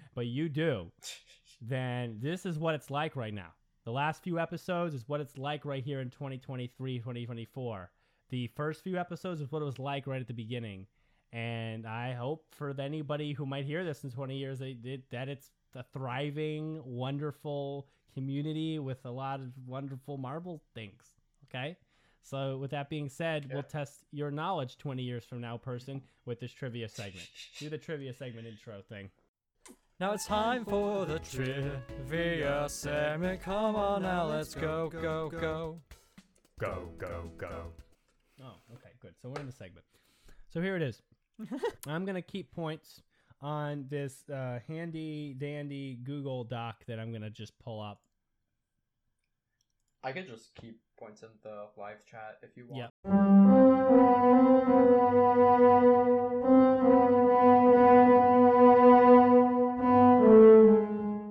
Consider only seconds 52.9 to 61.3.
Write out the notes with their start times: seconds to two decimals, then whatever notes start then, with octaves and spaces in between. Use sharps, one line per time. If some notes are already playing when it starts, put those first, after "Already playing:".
53.07 G3
53.48 C4
53.91 B3
54.32 C4
54.75 B3
56.43 C4
56.85 B3
57.28 B3
57.70 B3
58.12 B3
59.80 B3
60.22 A3
60.64 G#3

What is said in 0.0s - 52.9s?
but you do, then this is what it's like right now. The last few episodes is what it's like right here in 2023, 2024. The first few episodes is what it was like right at the beginning. And I hope for anybody who might hear this in 20 years that that it's a thriving, wonderful community with a lot of wonderful marble things. Okay. So, with that being said, Yeah. we'll test your knowledge 20 years from now, person, with this trivia segment. Do the trivia segment intro thing. Now it's time for the trivia segment. Come on now, let's go, go, go. Go, go, go. Oh, okay, good. So, we're in the segment. So, here it is. I'm going to keep points on this uh, handy dandy Google Doc that I'm going to just pull up. I could just keep points in the live chat if you want.